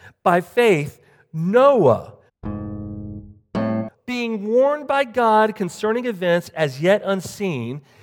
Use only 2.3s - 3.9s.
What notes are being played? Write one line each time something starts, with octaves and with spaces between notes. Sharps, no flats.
F1 G#2
A2 G3 G#3 C4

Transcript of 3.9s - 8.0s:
being warned by God concerning events as yet unseen,